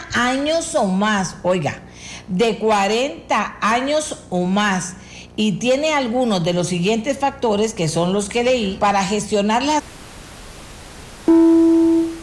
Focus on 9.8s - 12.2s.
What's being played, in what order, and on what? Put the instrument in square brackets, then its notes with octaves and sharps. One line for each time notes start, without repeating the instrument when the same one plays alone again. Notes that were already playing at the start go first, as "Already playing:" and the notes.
[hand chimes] E4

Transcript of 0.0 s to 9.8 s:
años o más, oiga, de 40 años o más y tiene algunos de los siguientes factores que son los que leí para gestionar la